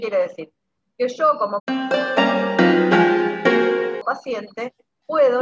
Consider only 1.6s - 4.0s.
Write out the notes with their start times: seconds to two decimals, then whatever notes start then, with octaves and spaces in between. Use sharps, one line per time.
1.68 C4
1.91 C5 D5
2.17 G3 A#3 C#4 A#5
2.58 F#3 C4 D#4 F4 B4
2.91 F3 G#3 F4 G4 G#4
3.45 A#3 F#4 G#4 A#4 C5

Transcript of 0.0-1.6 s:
quiere decir? Que yo como